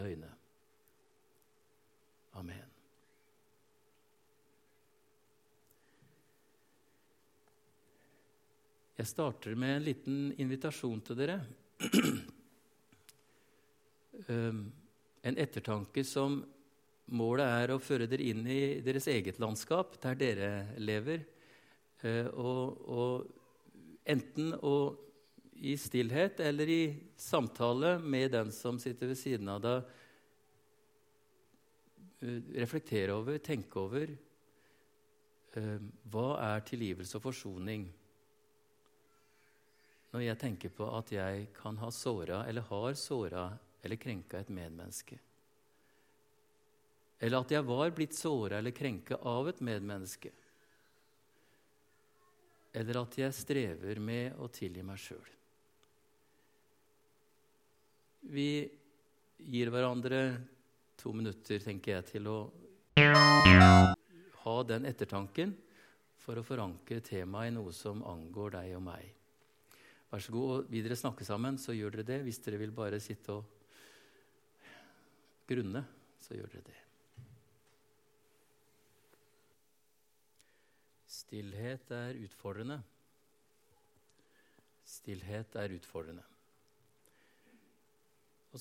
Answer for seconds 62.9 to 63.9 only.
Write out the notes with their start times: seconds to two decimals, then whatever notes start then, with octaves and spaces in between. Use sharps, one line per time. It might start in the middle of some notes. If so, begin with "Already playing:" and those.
62.97 D3
63.14 D#5 C6
63.45 F#2
63.60 F5 F#5 E6